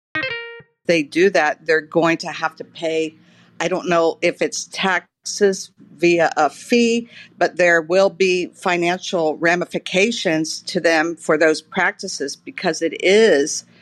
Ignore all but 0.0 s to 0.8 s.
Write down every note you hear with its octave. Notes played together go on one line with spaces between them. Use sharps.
D#4
C5
A#4